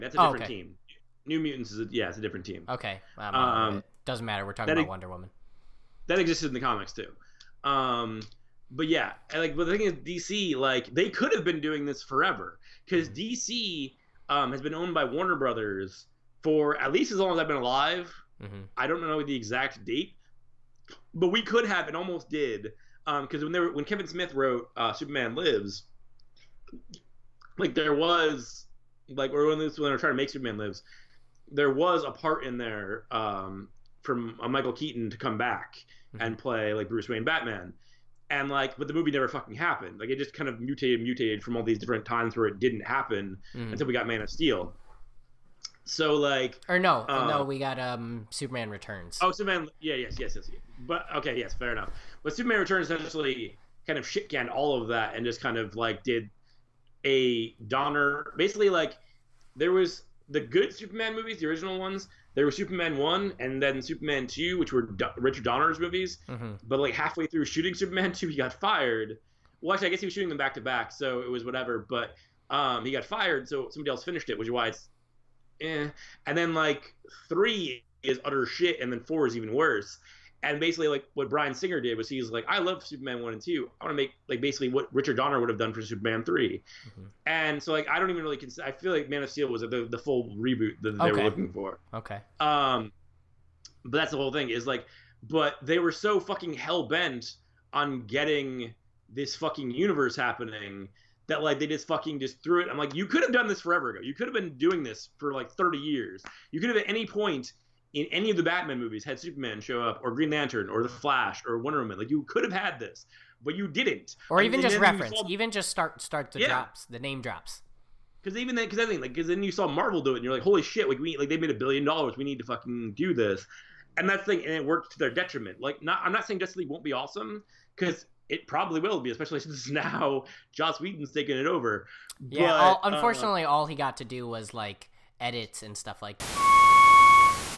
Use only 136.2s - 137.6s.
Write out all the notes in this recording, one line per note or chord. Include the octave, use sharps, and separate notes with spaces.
C#6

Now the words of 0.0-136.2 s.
That's a Oh, different okay. team. New Mutants is a, yeah, it's a different team. Okay, I'm out of Um, doesn't matter. We're talking about ex- Wonder Woman. that existed in the comics too. Um, but yeah, like, but the thing is, DC like they could have been doing this forever because DC um, has been owned by Warner Brothers for at least as long as I've been alive. hmm I don't know the exact date, but we could have and almost did because when they were, when Kevin Smith wrote uh, Superman Lives, like there was like or when, this, when they were trying to make Superman Lives, there was a part in there um, from uh, Michael Keaton to come back and play like Bruce Wayne Batman. And like, but the movie never fucking happened. Like, it just kind of mutated, mutated from all these different times where it didn't happen Mhm. until we got Man of Steel. So like, Or no, Uh, no, we got um Superman Returns. Oh, Superman. Yeah, yes, yes, yes. yes. But okay, yes, fair enough. But Superman Returns essentially kind of shit canned all of that and just kind of like did a Donner. Basically, like there was the good Superman movies, the original ones. There was Superman one and then Superman two, which were Do- Richard Donner's movies. hmm But like halfway through shooting Superman two, he got fired. Well, actually, I guess he was shooting them back to back, so it was whatever. But um, he got fired, so somebody else finished it, which is why it's eh. And then like three is utter shit, and then four is even worse. And basically, like what Bryan Singer did was he's like, I love Superman one and two. I want to make like basically what Richard Donner would have done for Superman 3 Mhm. And so like I don't even really consider. I feel like Man of Steel was the the full reboot that they were looking for. Okay. Um, but that's the whole thing is like, but they were so fucking hell bent on getting this fucking universe happening that like they just fucking just threw it. I'm like, you could have done this forever ago. You could have been doing this for like 30 years. You could have at any point in any of the Batman movies had Superman show up or Green Lantern or the Flash or Wonder Woman. Like you could have had this, but you didn't. Or even and just reference, saw- even just start start the Yeah. drops, the name drops. because even then, because I think like because then you saw Marvel do it, and you're like, holy shit, like we like they made a billion dollars, we need to fucking do this, and that's the thing, and it worked to their detriment. Like, not I'm not saying Justice League won't be awesome because it probably will be, especially since now Joss Whedon's taking it over. Yeah. But, all, uh, unfortunately, all he got to do was like edits and stuff like